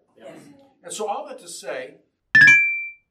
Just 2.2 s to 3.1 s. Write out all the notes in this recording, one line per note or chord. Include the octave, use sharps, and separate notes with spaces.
A6
G#6
D7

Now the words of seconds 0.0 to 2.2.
Yes. And so, all that to say,